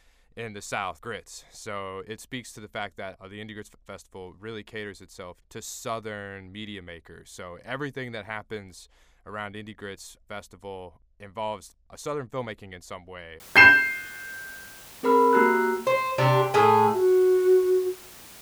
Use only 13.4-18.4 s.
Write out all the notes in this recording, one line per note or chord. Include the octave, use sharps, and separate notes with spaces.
G6 C7 E7
C4 G#4 A#4 B5 F6
A#3 F#4 G4 A#5 E6 F#6
C5
C3 D4 G4
A2 G#4
F#4